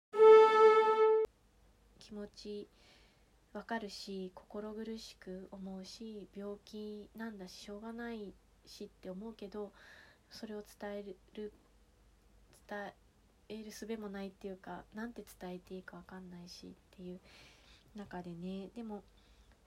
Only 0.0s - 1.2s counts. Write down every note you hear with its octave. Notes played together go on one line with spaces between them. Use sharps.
A4